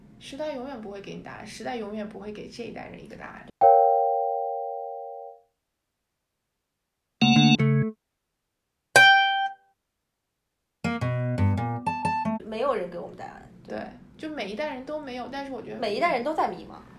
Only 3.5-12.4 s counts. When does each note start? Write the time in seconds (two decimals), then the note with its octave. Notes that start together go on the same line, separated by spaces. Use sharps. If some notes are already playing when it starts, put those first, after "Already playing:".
3.61 A#4 C#5 F5 G5
7.22 C#2 A3 A#3 F#5
7.36 D3
7.60 C#3 A3
8.96 G5
10.84 A#3
11.01 B2
11.38 G2
11.57 A#2
11.86 A5
12.05 A5
12.25 A3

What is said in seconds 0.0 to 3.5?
时代永远不会给你答案，时代永远不会给这一代人一个答案。